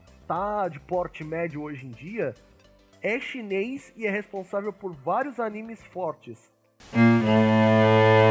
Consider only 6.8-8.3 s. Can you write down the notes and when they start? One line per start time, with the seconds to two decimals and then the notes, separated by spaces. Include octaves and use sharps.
6.94 A#2 A#3
7.24 A2 A3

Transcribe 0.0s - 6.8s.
tá de porte médio hoje em dia, é chinês e é responsável por vários animes fortes.